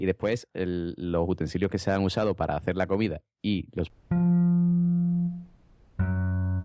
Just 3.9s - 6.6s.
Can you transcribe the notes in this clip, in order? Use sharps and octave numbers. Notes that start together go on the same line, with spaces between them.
F3
F#2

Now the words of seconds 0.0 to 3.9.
Y después el- los utensilios que se han usado para hacer la comida y los